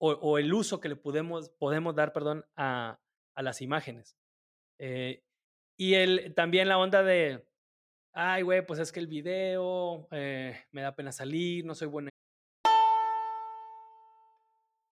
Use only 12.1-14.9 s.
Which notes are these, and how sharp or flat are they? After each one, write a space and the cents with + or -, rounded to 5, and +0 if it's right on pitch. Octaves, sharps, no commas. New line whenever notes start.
A4 +15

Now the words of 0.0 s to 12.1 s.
o, el uso que le podemos, podemos dar, perdón, a, a las imágenes. Eh, y el, también la onda de, ay, güey, pues es que el video, eh, me da pena salir, no soy bueno